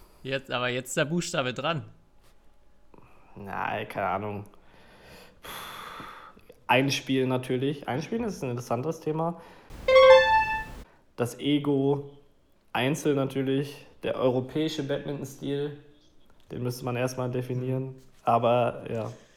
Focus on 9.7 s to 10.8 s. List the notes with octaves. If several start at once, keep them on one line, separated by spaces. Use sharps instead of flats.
C5
C#6
C5
A5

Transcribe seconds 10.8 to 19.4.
Das Ego, Einzel natürlich, der europäische Badminton-Stil, den müsste man erstmal definieren. Aber ja,